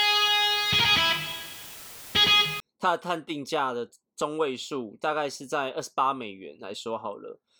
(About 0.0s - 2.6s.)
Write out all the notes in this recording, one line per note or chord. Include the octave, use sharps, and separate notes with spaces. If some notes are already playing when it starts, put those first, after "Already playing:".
Already playing: G#4
G#4
A#4
G#4
E4
G#4
G#4